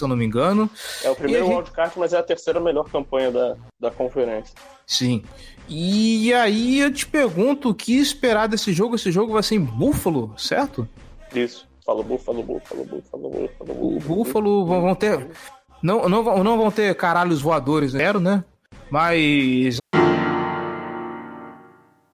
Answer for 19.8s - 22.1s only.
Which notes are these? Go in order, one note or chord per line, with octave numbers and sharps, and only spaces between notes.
F#2 A#2 D3 D#3 F3